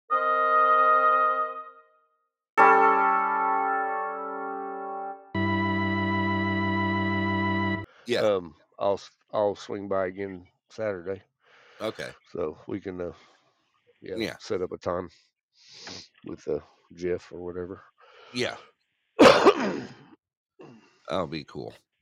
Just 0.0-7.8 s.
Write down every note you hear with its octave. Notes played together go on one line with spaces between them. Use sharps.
C4 A#4 D#5
G3 C#4 A4
G2 E4 B5